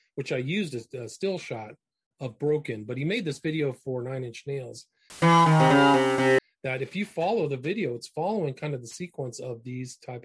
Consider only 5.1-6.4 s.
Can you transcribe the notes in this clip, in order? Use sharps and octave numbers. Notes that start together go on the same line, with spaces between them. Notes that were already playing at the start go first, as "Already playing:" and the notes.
E3
D#3
C3
C#3
C3
C3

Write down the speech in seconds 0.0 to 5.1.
which I used as a still shot of Broken, but he made this video for Nine Inch Nails.